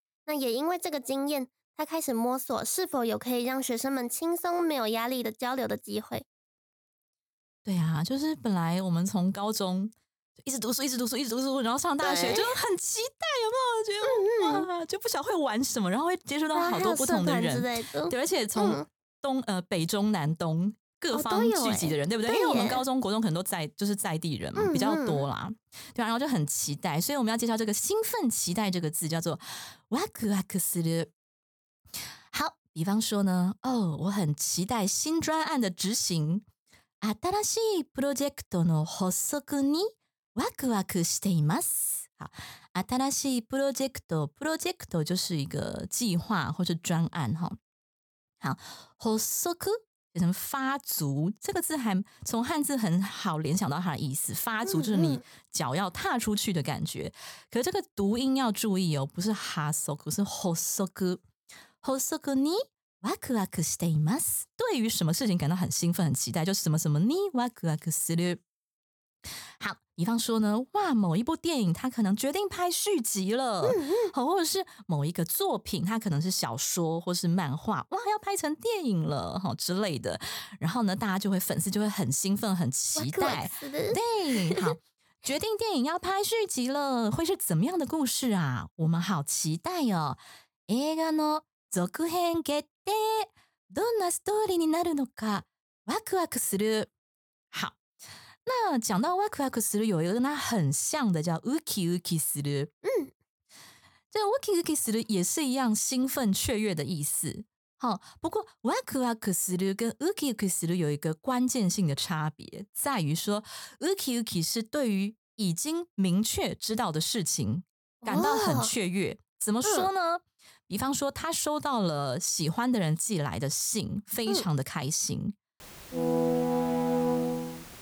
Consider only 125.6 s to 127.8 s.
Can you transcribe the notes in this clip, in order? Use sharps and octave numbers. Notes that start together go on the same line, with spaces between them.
E3 B3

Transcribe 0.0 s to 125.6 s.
那也因为这个经验，他开始摸索是否有可以让学生们轻松、没有压力的交流的机会。对啊，就是本来我们从高中就一直读书，一直读书，一直读书，然后上大学对就很期待，有没有？觉得哇，就不晓得会玩什么，然后会接触到好多不同的然后还有社团之人，类的。对，而且从嗯东呃北中南东各哦方都有欸聚集的人，对不对？对因为我们耶高中国中可能都在就是在地人嘛，嗯比较多啦，对啊，然后就很期待，所以我们要介绍这个兴奋期待这个字叫做ワクワクする。好，比方说呢，哦，我很期待新专案的执行。新しいプロジェクトの発足にワクワクしています。好，新しいプロジェクト，プロジェクト就是一个计划或是专案哈。好，発足写成发足，这个字还从汉字很好联想到它的意思。发足就是你嗯嗯脚要踏出去的感觉，可是这个读音要注意哦，不是哈足，是発足。発足にワクワクしています。对于什么事情感到很兴奋、很期待，就是什么什么にワクワクする。好，比方说呢，哇，某一部电影它可能决定拍续集了，好，或者是某一个作品，它可能是小说或是漫画，哇，要拍成电影了，好之类的。然后呢，大家就会粉丝就会很兴奋、很期待，是的，对，好，决定电影要拍续集了，会是怎么样的故事啊？我们好期待哦！映画の続編決定，どんなストーリーになるのかワクワクする。好，那讲到ワクワクする，有一个跟它很像的叫ウキウキする。嗯，这ウキウキする也是一样兴奋雀跃的意思。好，不过ワクワクする跟ウキウキする有一个关键性的差别，在于说ウキウキ是对于已经明确知道的事情感到很哦雀跃。怎么说呢？比方说，他收到了喜欢的人寄来的信，非常的开心。